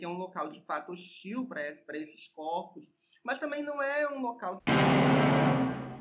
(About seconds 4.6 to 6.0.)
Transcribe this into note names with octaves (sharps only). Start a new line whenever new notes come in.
D2 C3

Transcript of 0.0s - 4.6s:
é um local de fato hostil para esse, esses corpos, mas também não é um local